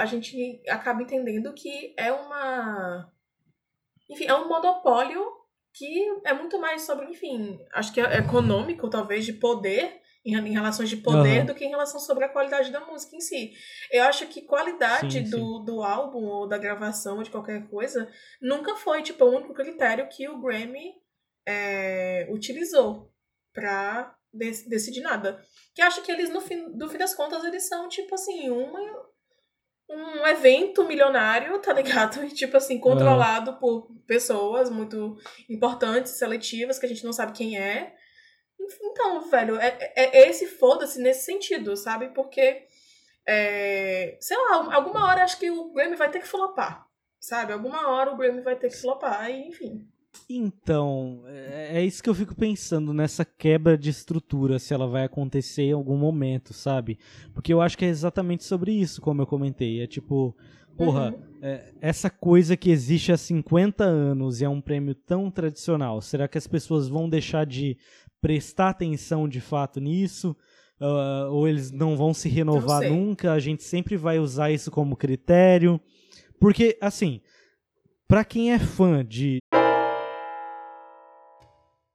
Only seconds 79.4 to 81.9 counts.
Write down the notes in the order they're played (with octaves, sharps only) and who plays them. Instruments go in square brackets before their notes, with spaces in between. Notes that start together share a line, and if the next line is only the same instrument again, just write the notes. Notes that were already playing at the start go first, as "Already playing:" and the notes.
[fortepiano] E4 A#4 C5 D5 G#5